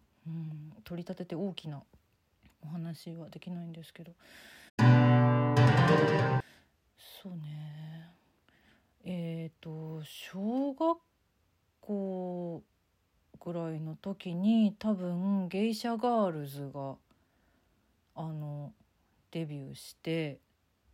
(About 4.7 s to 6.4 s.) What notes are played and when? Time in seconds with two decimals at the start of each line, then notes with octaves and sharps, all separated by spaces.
4.79 B2 D3
5.57 B2 D3
5.67 C3 D#3
5.77 D3 F3
5.87 D#3 G3
5.98 D#3 G3
6.08 D#3 G3
6.19 C3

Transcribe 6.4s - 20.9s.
そうね。えっ、ー、と小学校ぐらいの時に多分ゲイシャガールズがあのデビューして、